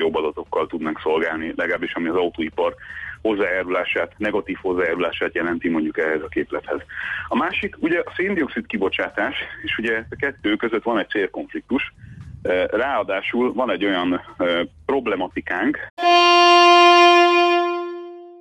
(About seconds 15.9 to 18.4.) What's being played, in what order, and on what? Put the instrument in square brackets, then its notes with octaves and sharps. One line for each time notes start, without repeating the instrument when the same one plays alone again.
[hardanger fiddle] F4